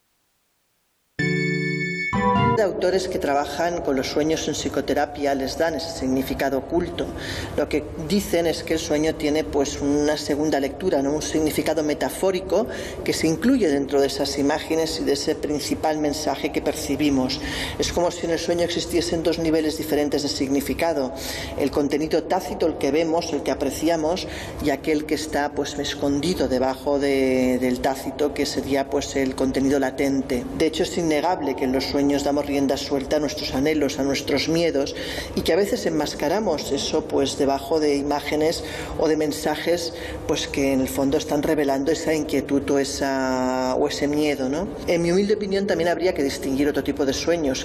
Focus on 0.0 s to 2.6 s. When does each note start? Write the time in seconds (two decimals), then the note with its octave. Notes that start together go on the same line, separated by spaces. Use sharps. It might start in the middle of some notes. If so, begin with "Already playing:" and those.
1.19 D3 F3 F#4 A6 C#7
2.13 A1 G3 G#3 B4 G5 B5 C#6
2.35 F2 B2 D3 A#3 G4 A#4 F5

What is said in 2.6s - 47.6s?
de autores que trabajan con los sueños en psicoterapia les dan ese significado oculto. Lo que dicen es que el sueño tiene pues una segunda lectura, ¿no? un significado metafórico que se incluye dentro de esas imágenes y de ese principal mensaje que percibimos. Es como si en el sueño existiesen dos niveles diferentes de significado. El contenido tácito, el que vemos, el que apreciamos, y aquel que está pues escondido debajo de, del tácito, que sería pues el contenido latente. De hecho, es innegable que en los sueños damos rienda suelta a nuestros anhelos, a nuestros miedos, y que a veces enmascaramos eso pues debajo de imágenes o de mensajes pues que en el fondo están revelando esa inquietud o, esa, o ese miedo. ¿no? En mi humilde opinión también habría que distinguir otro tipo de sueños,